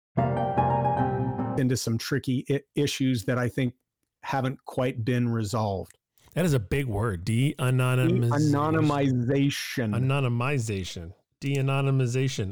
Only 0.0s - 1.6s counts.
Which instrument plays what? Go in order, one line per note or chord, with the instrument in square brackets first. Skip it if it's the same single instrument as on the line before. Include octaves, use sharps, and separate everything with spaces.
[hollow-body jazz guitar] F2 C3 G3 A#3 F5
G5
F2 C3 G3 A#3 G#5
A#5
G#5
C2 A#2 G3 C4 G5
A#2 G3 C4